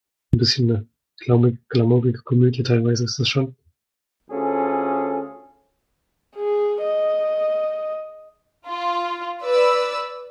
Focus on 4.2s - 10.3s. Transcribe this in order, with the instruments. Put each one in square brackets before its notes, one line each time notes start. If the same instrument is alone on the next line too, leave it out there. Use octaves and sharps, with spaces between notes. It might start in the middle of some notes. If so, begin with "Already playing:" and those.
[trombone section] D2 C#4 F4 G#4 A4
[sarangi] G#4
D#5
[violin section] F4
B4 D5 E6